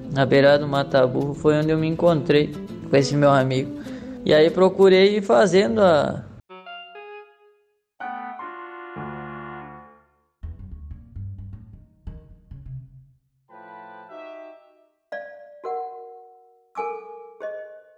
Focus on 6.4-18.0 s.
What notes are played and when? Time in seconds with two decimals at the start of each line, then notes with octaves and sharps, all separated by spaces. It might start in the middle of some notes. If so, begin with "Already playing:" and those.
6.50 F#3
6.66 F5
6.95 G#4
8.00 A3 B3 F#5 G5 F#6
8.39 D4 F4 F#4 C6
8.96 D2
10.43 E2
10.59 F#2
10.71 D2
10.91 A#2
11.16 G2
11.38 G2
11.53 A2
11.73 D#3
12.07 D#3
12.30 D#3
12.51 C#3
12.66 C3
13.50 A2 F3 B4 G5 A5 B5
14.08 D#4 F#4 G4 E5
15.12 D5 F5
15.64 F#4 A#4 F#5
16.75 A4 A#4 G#5 D6 E6
17.40 G#4 C5 D#5